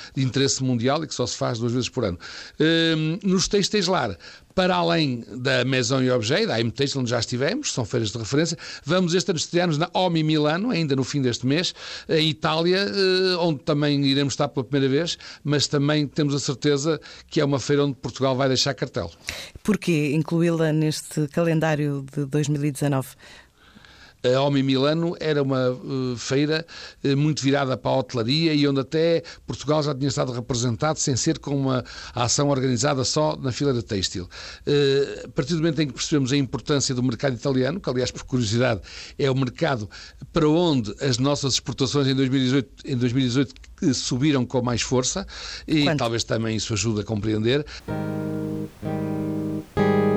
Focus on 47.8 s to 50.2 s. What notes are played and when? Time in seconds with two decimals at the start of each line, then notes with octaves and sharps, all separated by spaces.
47.88 G#2 D#3 G3 A#4
48.82 G#2 D#3 G3
49.77 G#2 D#3 G3 G#4